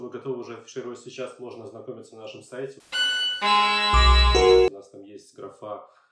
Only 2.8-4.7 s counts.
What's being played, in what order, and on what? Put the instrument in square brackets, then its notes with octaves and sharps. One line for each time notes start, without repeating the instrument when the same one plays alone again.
[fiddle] F#6
G#3 E6
[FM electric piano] B1 D6
F#4 A#4